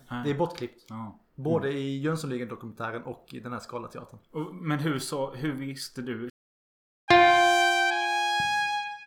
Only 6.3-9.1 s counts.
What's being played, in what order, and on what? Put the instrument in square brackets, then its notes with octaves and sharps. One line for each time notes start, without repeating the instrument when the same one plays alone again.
[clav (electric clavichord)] F4 [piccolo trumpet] G5
[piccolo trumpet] G#5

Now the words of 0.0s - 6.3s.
nej. Det är bortklippt. Ja. Både i Jönssonligan-dokumentären och i den här Scalateatern. Men hur, så, hur visste du?